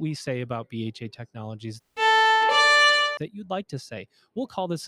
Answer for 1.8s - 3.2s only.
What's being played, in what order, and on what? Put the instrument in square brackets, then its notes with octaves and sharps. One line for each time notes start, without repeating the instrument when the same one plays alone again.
[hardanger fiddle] A4
D5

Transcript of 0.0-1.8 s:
we say about BHA Technologies